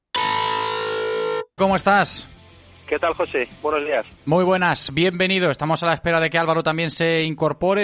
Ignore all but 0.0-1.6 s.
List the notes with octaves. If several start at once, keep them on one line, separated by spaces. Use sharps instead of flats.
A4 B4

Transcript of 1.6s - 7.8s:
¿Cómo estás? ¿Qué tal, José? Buenos días. Muy buenas, bienvenido. Estamos a la espera de que Álvaro también se incorpore.